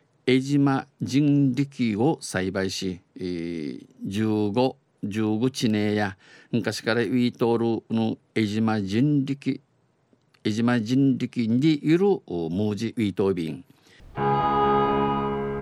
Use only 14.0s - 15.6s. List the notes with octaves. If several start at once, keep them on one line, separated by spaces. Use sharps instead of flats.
C#2 G#4
C#3 G#3
C#2
C#3 G#3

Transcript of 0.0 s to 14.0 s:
江島人力を栽培し15 15地名や 昔からウィートールの江島人力江島人力にいるムージウィートビン